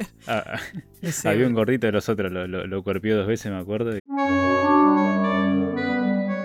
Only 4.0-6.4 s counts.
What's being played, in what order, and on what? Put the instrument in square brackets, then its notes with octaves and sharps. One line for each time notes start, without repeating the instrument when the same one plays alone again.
[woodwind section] C#4
[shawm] C#5
[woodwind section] F#2
B2
D4
G3
[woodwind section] F#2 [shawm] C#5
[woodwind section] G3
[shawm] D5
[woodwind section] F#2
D3
B3
[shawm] B4
[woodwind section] G3
G3
G3
[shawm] C#5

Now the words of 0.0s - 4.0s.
Ah, ah, sé, había un gordito de los otros, lo, lo, lo cuerpió dos veces, me acuerdo,